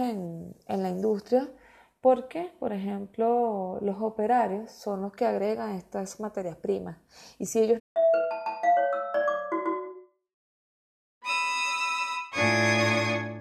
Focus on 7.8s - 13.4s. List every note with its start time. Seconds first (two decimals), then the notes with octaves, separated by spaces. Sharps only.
7.96 E5
8.14 B4
8.31 A5
8.46 A5
8.63 F5
8.77 C#5
8.93 E6
9.14 D5
9.28 D6
9.52 F#4
9.66 F#4
11.24 B5 D#6 E6
12.34 A2 D4 F4 G#5 C#6 D#6